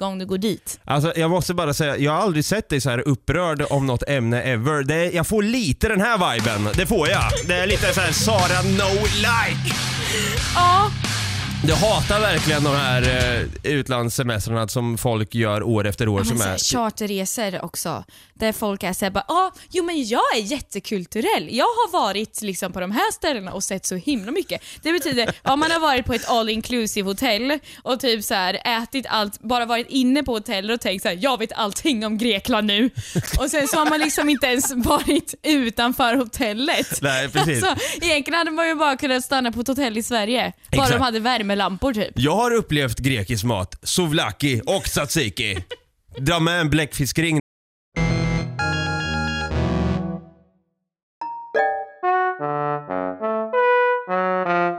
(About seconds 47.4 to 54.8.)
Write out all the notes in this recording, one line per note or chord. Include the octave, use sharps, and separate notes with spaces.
G#1 B2 E3 C7
F2 D#3 G#5 F6 G#6
D#2
D#2 B2 E3 F#3
A#5
A4 D5 D#5 G5
F#4
D3
F#2
A3
B4
F#3
F3